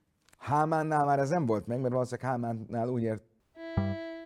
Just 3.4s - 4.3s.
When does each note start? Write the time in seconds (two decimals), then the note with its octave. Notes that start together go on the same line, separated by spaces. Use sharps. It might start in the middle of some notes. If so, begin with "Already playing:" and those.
3.57 E4
3.77 G2 G3